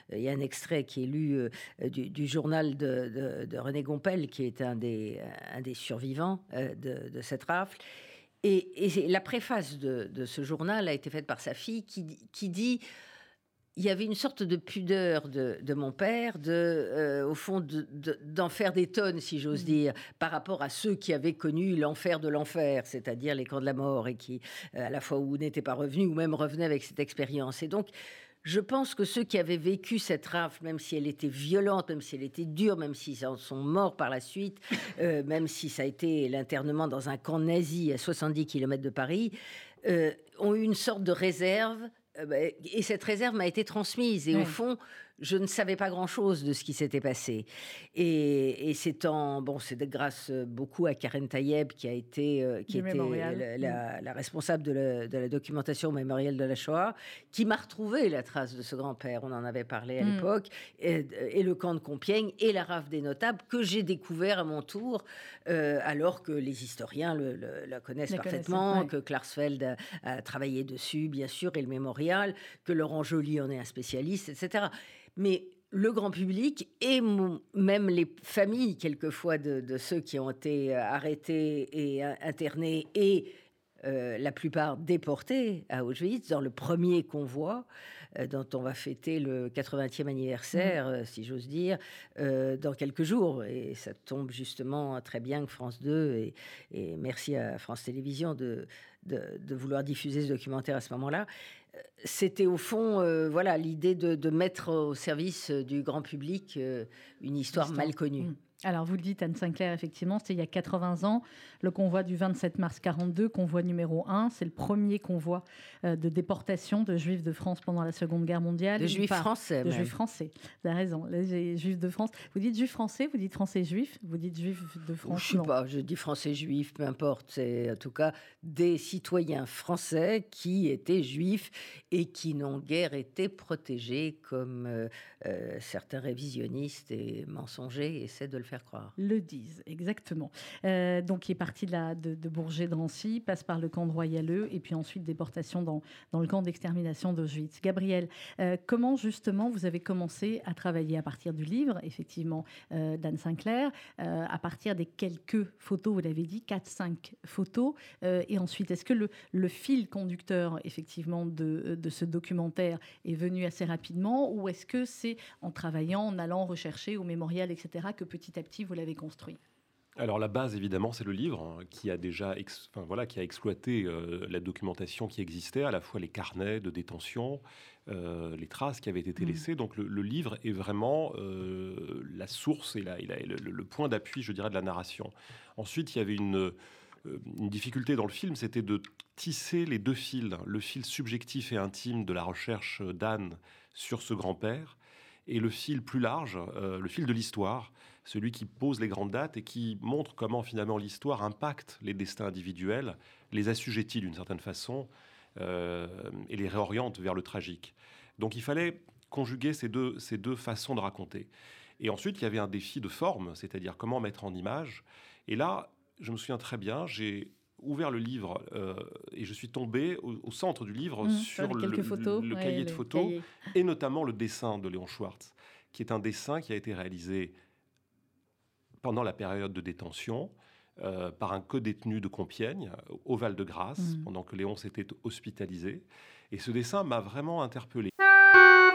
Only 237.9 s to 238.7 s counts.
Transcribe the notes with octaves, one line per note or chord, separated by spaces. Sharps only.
G4
F#4 C#6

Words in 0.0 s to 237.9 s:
Euh, il y a un extrait qui est lu euh, du, journal de, de, René Gompel, qui est un des, un des survivants de, de, cette rafle. Et, la préface de, de, ce journal a été faite par sa fille qui, qui dit il y avait une sorte de pudeur de, mon père, de, euh, au fond, d'en faire des tonnes, si j'ose mm. dire, par rapport à ceux qui avaient connu l'enfer de l'enfer, c'est-à-dire les camps de la mort, et qui, euh, à la fois ou n'étaient pas revenus, ou même revenaient avec cette expérience. Et donc, je pense que ceux qui avaient vécu cette rafle, même si elle était violente, même si elle était dure, même s'ils en sont morts par la suite, euh, même si ça a été l'internement dans un camp nazi à 70 km de Paris, ont eu une sorte de réserve et cette réserve m'a été transmise. Et au fond, je ne savais pas grand-chose de ce qui s'était passé. Et, c'est en bon, c'est grâce beaucoup à Karen Tayeb qui a été euh, qui était mm. la, responsable de la, documentation mémorielle de la Shoah, qui m'a retrouvé la trace de ce grand-père. On en avait parlé à mm. l'époque, et, le camp de Compiègne et la rave des notables que j'ai découvert à mon tour, euh, alors que les historiens le, la connaissent parfaitement, que Klarsfeld a, travaillé dessus, bien sûr, et le mémorial, que Laurent Joly en est un spécialiste, etc. Mais le grand public et même les familles, quelquefois, de, ceux qui ont été arrêtés et internés et euh, la plupart déportés à Auschwitz dans le premier convoi euh, dont on va fêter le 80e anniversaire, mm. euh, si j'ose dire, dans quelques jours. Et ça tombe justement très bien que France 2 et, et merci à France Télévisions de, de, vouloir diffuser ce documentaire à ce moment-là. C'était au fond, voilà, l'idée de, mettre au service du grand public une histoire, mal connue. Mm. Alors, vous le dites, Anne Sinclair, effectivement, c'était il y a 80 ans, le convoi du 27 mars 42, convoi numéro 1. C'est le premier convoi euh, de déportation de juifs de France pendant la Seconde Guerre mondiale. De juifs français. De juifs français. Vous avez raison. Les juifs de France. Vous dites juifs français, vous dites français juifs, vous dites juifs de France. Je ne sais pas, je dis français juifs, peu importe. C'est en tout cas des citoyens français qui étaient juifs et qui n'ont guère été protégés comme euh, euh, certains révisionnistes et mensongers essaient de le faire croire. Le disent, exactement. Euh, donc, il est parti de, la, de, Bourget-Drancy, passe par le camp de Royaleux, et puis ensuite déportation dans, dans le camp d'extermination d'Auschwitz. Gabriel, euh, comment justement vous avez commencé à travailler à partir du livre, effectivement, euh, d'Anne Sinclair, à partir des quelques photos, vous l'avez dit, 4-5 photos, et ensuite, est-ce que le, le, fil conducteur, effectivement, de, de ce documentaire est venu assez rapidement, ou est-ce que c'est en travaillant, en allant rechercher au mémorial, etc., que petit à petit vous l'avez construit. Alors la base évidemment c'est le livre hein, qui a déjà enfin, voilà qui a exploité euh, la documentation qui existait à la fois les carnets de détention euh, les traces qui avaient été mm. laissées. Donc le, livre est vraiment euh, la source et, la, le, point d'appui je dirais de la narration. Ensuite il y avait une une difficulté dans le film, c'était de tisser les deux fils, le fil subjectif et intime de la recherche d'Anne sur ce grand-père, et le fil plus large, euh, le fil de l'histoire, celui qui pose les grandes dates et qui montre comment finalement l'histoire impacte les destins individuels, les assujettit d'une certaine façon euh, et les réoriente vers le tragique. Donc il fallait conjuguer ces deux, ces deux façons de raconter. Et ensuite, il y avait un défi de forme, c'est-à-dire comment mettre en image. Et là, je me souviens très bien, j'ai ouvert le livre euh, et je suis tombé au, centre du livre mmh, sur le, le, cahier de photos et notamment le dessin de Léon Schwartz, qui est un dessin qui a été réalisé pendant la période de détention euh, par un co-détenu de Compiègne, au Val-de-Grâce, mmh. pendant que Léon s'était hospitalisé. Et ce dessin m'a vraiment interpellé.